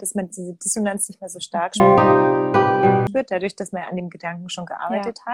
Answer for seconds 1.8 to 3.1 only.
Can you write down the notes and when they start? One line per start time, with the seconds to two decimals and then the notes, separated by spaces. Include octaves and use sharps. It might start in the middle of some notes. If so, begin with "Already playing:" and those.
Already playing: C3 G3 F4
1.97 D#4 G4
2.54 G4 B4
2.83 B2 G3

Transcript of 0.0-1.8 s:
dass man diese Dissonanz nicht mehr so stark mhm.